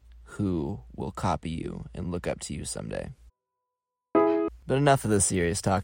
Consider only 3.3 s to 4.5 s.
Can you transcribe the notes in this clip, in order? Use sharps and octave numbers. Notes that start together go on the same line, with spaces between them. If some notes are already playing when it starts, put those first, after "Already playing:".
E4 G#4